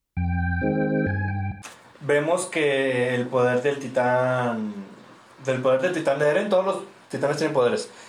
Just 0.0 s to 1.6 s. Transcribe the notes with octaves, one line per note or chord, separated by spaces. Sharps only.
F2 G5
D#3 G#3 C4
G2 G#5
G5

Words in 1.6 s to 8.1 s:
vemos que el poder del titán. Del poder del titán de Eren, todos los titanes tienen poderes.